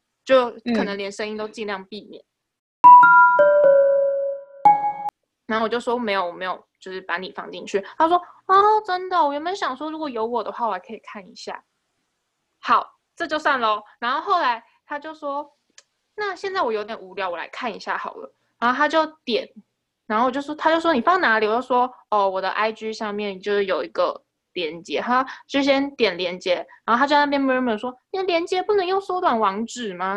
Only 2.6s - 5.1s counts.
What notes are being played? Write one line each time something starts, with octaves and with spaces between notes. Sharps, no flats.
B5
F6
D5
C#5
G#5